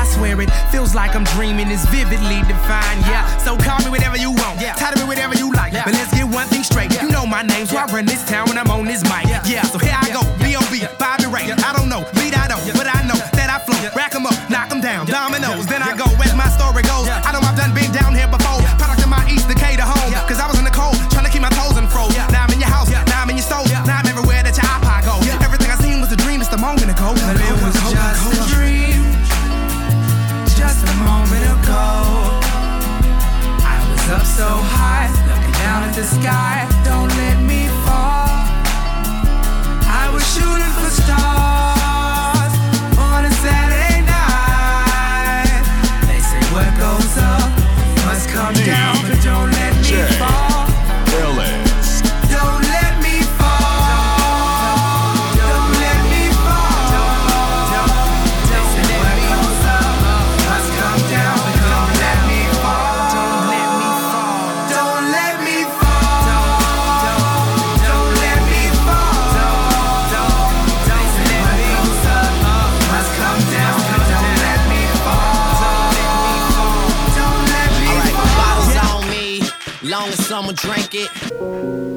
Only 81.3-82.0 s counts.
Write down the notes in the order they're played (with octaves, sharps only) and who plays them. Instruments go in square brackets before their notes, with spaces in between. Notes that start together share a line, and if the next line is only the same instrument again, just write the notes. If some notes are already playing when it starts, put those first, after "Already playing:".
Already playing: [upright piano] A#4 B4
[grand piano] F#3
C3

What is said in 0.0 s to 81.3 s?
I swear it feels like I'm dreaming. It's vividly defined. Yeah, so call me whatever you want. Yeah. Title me whatever you like. Yeah. But let's get one thing straight. You know my name, so I run this town when I'm on this mic. Yeah, so here I go. B.O.B. Bobby Ray. I don't know, beat I don't, but I know that I flow. Rack 'em up, knock 'em down, dominoes. Someone drink it.